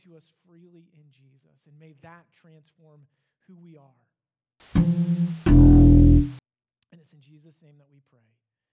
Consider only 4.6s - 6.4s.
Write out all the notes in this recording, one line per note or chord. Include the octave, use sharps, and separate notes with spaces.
E3 F3
E1 E4